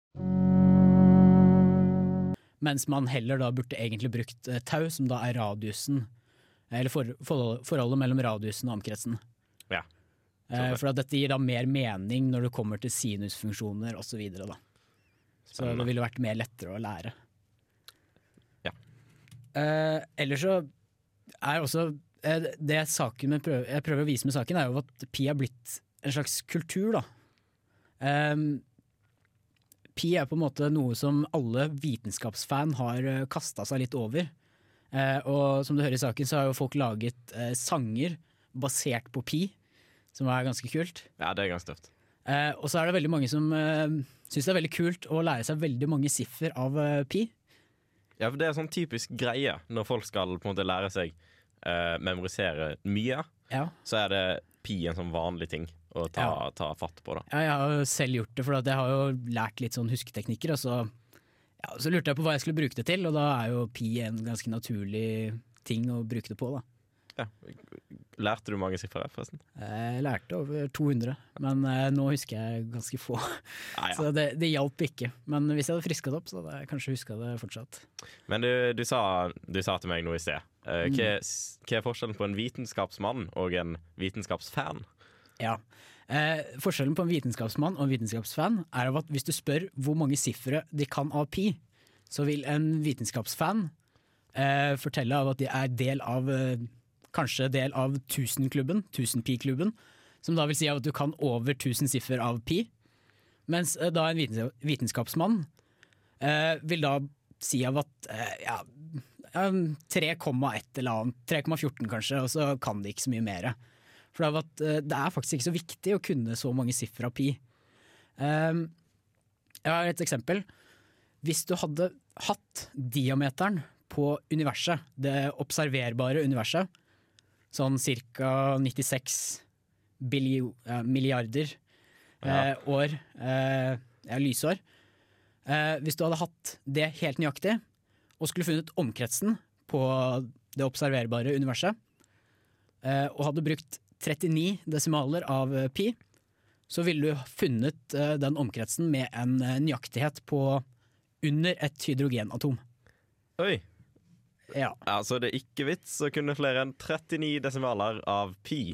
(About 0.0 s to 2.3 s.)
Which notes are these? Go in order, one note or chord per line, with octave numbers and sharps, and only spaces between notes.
F#1 F#3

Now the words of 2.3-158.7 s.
mens man heller da burde egentlig brukt eh, tau, som da er radiusen, eller for, for, forholdet mellom radiusen og omkretsen. Ja. Eh, for at dette gir da mer mening når det kommer til sinusfunksjoner osv. Så, videre, da. så det ville vært mer lettere å lære. Eh, ellers så er også eh, det saken med prøver, jeg prøver å vise med saken, er jo at pi er blitt en slags kultur, da. Ehm, pi er på en måte noe som alle vitenskapsfan har uh, kasta seg litt over. Eh, og som du hører i saken, så har jo folk laget eh, sanger basert på pi, som er ganske kult. Ja, det er ganske tøft. Eh, og så er det veldig mange som eh, syns det er veldig kult å lære seg veldig mange siffer av eh, pi. Ja, for Det er sånn typisk greie når folk skal på en måte lære seg eh, memorisere mye. Ja. Så er det pi en sånn vanlig ting å ta, Ja. ta fatt på. da Ja, jeg har jo selv gjort det, for jeg har jo lært litt sånn husketeknikker. Og så, ja, så lurte jeg på hva jeg skulle bruke det til, og da er jo pi en ganske naturlig ting å bruke det på. da. Ja. Lærte du mange sifre, forresten? Jeg lærte over 200, men eh, nå husker jeg ganske få. Ah, ja. Så det, det hjalp ikke. Men hvis jeg hadde friska det opp, så hadde jeg kanskje huska det fortsatt. Men du, du, sa, du sa til meg noe i sted. Eh, Mm. hva, hva er forskjellen på en vitenskapsmann og en vitenskapsfan? Ja. Eh, forskjellen på en vitenskapsmann og en vitenskapsfan er at hvis du spør hvor mange sifre de kan av pi, så vil en vitenskapsfan eh, fortelle at de er del av eh, kanskje del av 1000-klubben, 1000-pi-klubben, som da vil si at du kan over 1000 siffer av pi. Mens eh, da en vitenskapsmann eh, vil da si av at eh, ja, ja, 3,1 eller annet, 3,14 kanskje, og så kan de ikke så mye mer. For det er, at, eh, det er faktisk ikke så viktig å kunne så mange siffer av pi. Um, jeg har et eksempel. Hvis du hadde hatt diameteren på universet, det observerbare universet, sånn ca. 96 bilio, eh, milliarder eh, år, eh, lysår eh, Hvis du hadde hatt det helt nøyaktig, og skulle funnet omkretsen på det observerbare universet, eh, og hadde brukt 39 desimaler av pi, så ville du funnet den omkretsen med en nøyaktighet på under et hydrogenatom. Oi! Ja. Altså, det er ikke vits å kunne flere enn 39 desimaler av pi.